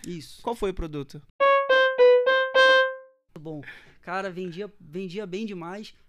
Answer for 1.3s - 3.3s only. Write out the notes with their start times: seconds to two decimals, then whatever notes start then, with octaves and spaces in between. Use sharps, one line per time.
1.41 C#5
1.70 C5
1.99 B4
2.26 C5
2.56 C5